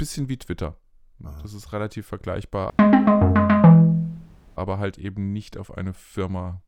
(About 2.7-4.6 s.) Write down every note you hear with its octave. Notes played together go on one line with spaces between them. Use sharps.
G#3
C4
G#3
F#2
G#3
G#3
E3